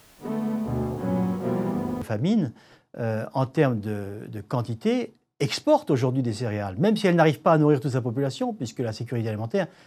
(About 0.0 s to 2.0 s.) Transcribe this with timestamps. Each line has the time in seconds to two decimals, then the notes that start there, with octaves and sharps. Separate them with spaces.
0.22 D3 G#3 A3 B3
0.65 D2 B2
0.98 G2 A#2 F#3 G3 B3 C#4
1.41 B2 E3 F3 G3 A#3 B3
1.71 G1 D2 B3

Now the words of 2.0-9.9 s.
famines, euh, en termes de, quantité, exporte aujourd'hui des céréales, même si elle n'arrive pas à nourrir toute sa population, puisque la sécurité alimentaire